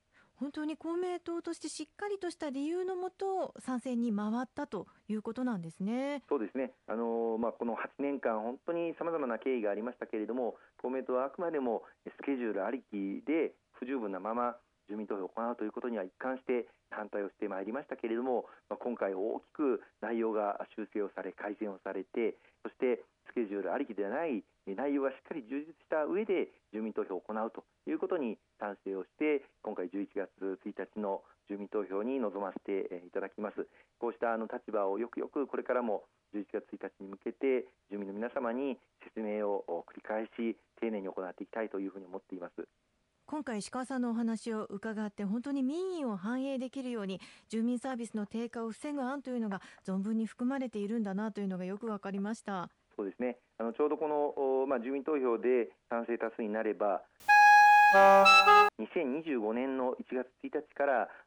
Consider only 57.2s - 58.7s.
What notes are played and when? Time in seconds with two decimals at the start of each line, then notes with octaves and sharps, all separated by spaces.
57.29 G#5
57.93 G3
58.25 E6
58.47 G#4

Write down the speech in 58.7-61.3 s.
2025年の1月1日から